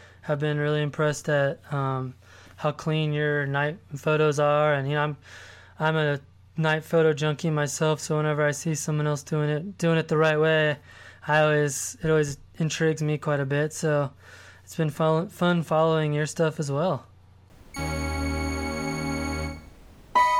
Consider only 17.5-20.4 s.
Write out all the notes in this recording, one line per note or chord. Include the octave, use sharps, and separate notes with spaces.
D#2 C#4 C#7
D#5 B5 C#7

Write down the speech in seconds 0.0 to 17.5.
have been really impressed at um, how clean your night photos are. And you know, I'm I'm a night photo junkie myself, so whenever I see someone else doing it doing it the right way, I always it always intrigues me quite a bit. So it's been fun, fun following your stuff as well.